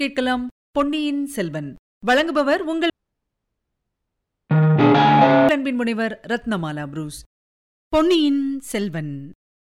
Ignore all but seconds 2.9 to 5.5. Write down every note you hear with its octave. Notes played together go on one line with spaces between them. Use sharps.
D#3
B2 D4 G#4
D2 F5 G#5
C#4 C5 E5